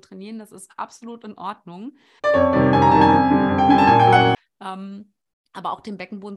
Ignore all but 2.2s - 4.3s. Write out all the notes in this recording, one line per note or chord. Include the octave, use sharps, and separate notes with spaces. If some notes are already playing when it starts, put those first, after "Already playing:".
D5
F2 C#5
C3 D#3 G3 D5
F2 G#5
A#5
C3 D#3 G3 A5
G#5
F2
D3 G3
F2
G5
D3 G3 G#5
A5
A#2 G#5
G5
F#3
F#5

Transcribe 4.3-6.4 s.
Ähm, aber auch den Beckenboden